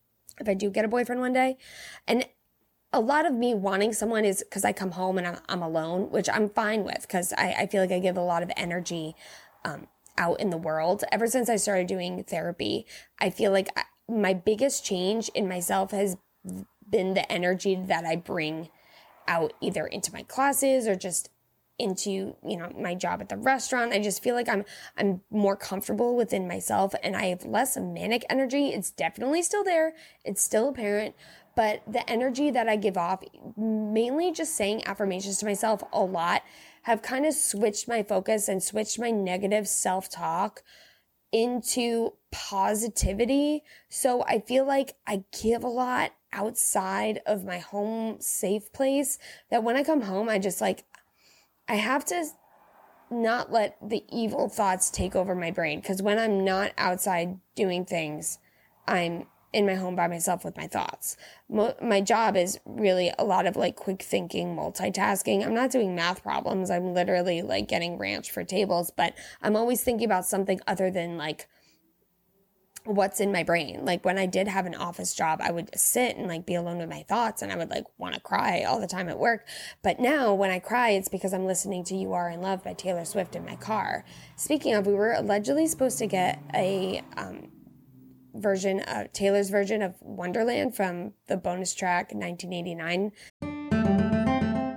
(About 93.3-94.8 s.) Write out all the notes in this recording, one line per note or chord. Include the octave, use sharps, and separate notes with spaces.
D4
A3
G3
A3
A3
C4
A3
C4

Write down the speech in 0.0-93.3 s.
if I do get a boyfriend one day and a lot of me wanting someone is because I come home and I'm, I'm, alone, which I'm fine with because I, I, feel like I give a lot of energy um, out in the world. Ever since I started doing therapy, I feel like I, my biggest change in myself has been the energy that I bring out either into my classes or just into you know my job at the restaurant. I just feel like i'm i'm more comfortable within myself and i have less manic energy. It's definitely still there. It's still apparent but the energy that I give off, mainly just saying affirmations to myself a lot, have kind of switched my focus and switched my negative self talk into positivity. So I feel like I give a lot outside of my home safe place that when I come home, I just like, I have to not let the evil thoughts take over my brain. Cause when I'm not outside doing things, I'm in my home by myself with my thoughts. Mo- my job is really a lot of like quick thinking, multitasking. I'm not doing math problems. I'm literally like getting ranch for tables, but I'm always thinking about something other than like what's in my brain. Like when I did have an office job, I would sit and like be alone with my thoughts and I would like want to cry all the time at work. But now when I cry, it's because I'm listening to You Are in Love by Taylor Swift in my car. Speaking of, we were allegedly supposed to get a, um, version of Taylor's version of Wonderland from the bonus track 1989